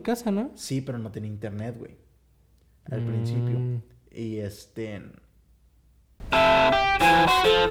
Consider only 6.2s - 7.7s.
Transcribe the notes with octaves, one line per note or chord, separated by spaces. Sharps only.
C3 A4 E5
G4
E3 F3 G#5
F#4 C6
F3 A4